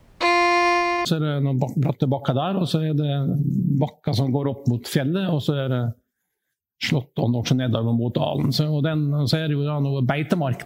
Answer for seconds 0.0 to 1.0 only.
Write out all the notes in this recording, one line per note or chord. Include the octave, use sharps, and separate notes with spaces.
F4